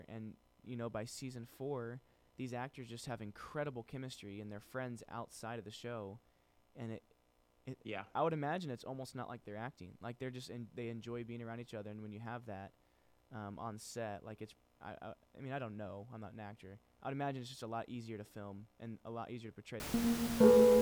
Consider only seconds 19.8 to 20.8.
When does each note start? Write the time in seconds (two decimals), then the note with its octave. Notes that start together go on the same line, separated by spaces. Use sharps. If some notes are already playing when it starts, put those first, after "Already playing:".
19.94 A#3
20.40 A3 G#4 B4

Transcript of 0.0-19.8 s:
And you know, by season four, these actors just have incredible chemistry, and they're friends outside of the show. And it, it yeah, I would imagine it's almost not like they're acting. Like they're just in, they enjoy being around each other. And when you have that um, on set, like it's I, I I mean I don't know. I'm not an actor. I'd imagine it's just a lot easier to film and a lot easier to portray